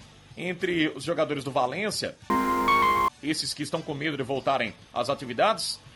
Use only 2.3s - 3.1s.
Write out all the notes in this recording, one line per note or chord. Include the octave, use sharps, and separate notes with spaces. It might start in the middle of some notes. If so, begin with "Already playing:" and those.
Already playing: G#3 C4 F4 A#4 C6
C#6
C6